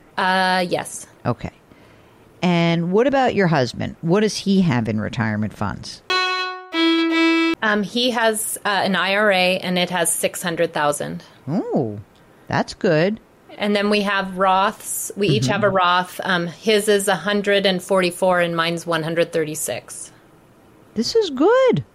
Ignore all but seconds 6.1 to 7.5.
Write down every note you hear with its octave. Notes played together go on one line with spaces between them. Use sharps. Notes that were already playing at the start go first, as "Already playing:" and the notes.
Already playing: F#4
E4
E4